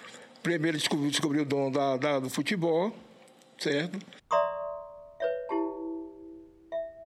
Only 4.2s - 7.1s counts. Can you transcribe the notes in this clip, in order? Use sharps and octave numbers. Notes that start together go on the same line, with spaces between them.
D5 E5 A#5 C6 C#6 D#6
B4 C#5 E5
E4 G4 A5
E5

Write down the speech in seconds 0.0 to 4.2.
Primeiro descobri, descobri o dom da, da, do futebol, certo?